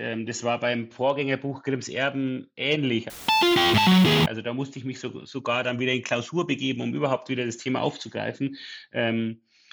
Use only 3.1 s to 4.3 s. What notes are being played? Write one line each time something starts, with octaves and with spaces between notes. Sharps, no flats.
A5
F4
F4 G5
G#2 A5
F#3
D#2 G#4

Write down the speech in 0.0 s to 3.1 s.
Ähm, das war beim Vorgängerbuch Grimms Erben ähnlich.